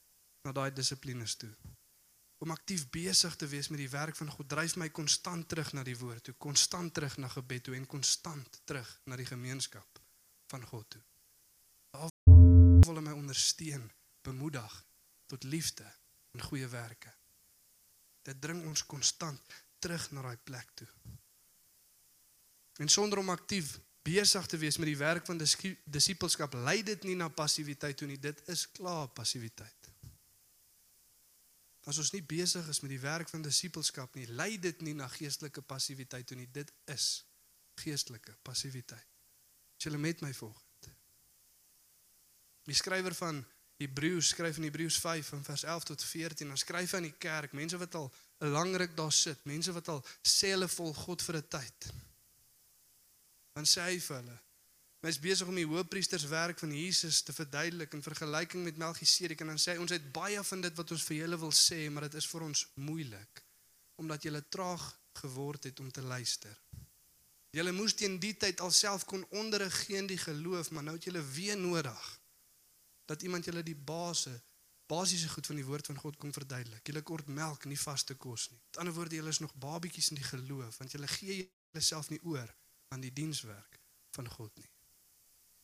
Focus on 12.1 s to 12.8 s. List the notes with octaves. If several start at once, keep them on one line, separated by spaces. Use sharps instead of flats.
F2